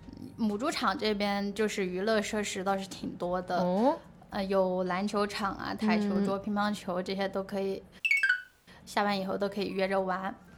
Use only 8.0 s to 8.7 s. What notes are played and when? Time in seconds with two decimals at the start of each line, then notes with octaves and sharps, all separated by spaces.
8.05 E7
8.11 C#7
8.17 E7
8.23 G6
8.29 F#6